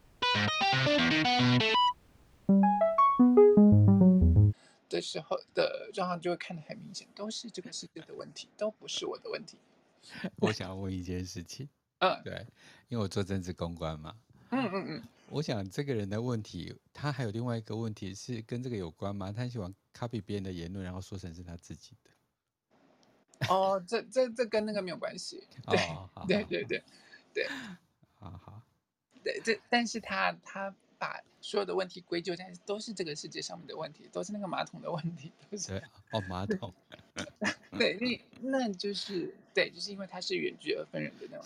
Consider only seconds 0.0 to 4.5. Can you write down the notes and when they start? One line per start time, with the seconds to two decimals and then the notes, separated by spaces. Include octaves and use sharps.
0.23 B4
0.35 G#2
0.48 D#5
0.61 G4
0.72 C3
0.86 D4
0.98 E2
1.11 D#3
1.25 B3
1.39 B2
1.61 A3
1.75 B5
2.49 G3
2.63 G#5
2.81 E5
2.98 C#6
3.19 B3
3.37 G#4
3.57 G#3
3.72 G#2
3.88 G3
4.01 F#3
4.21 E2
4.36 G#2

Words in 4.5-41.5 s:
的时候的状况就会看得很明显，都是这个世界的问题，都不是我的问题。我想要问一件事情，嗯，对，因为我做政治公关嘛，嗯嗯嗯，我想这个人的问题，他还有另外一个问题是跟这个有关吗？他很喜欢 copy 别人的言论，然后说成是他自己的。哦，这这这跟那个没有关系。对、哦、对对对对，好好，对，这但是他他。把所有的问题归咎在都是这个世界上面的问题，都是那个马桶的问题，都是哦马桶，对，那那就是对，就是因为他是远距而分人的那种。